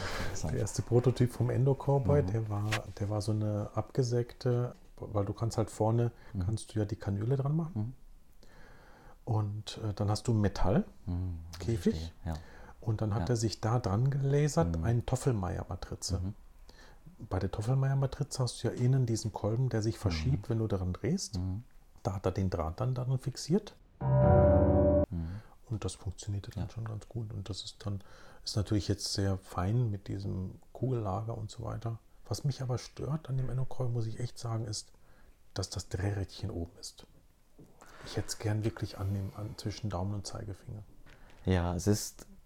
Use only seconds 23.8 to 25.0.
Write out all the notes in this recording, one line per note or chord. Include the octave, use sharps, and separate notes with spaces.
C2 A#5
G1 E2 F#4 C#5 F#5
C#4 D4
F#4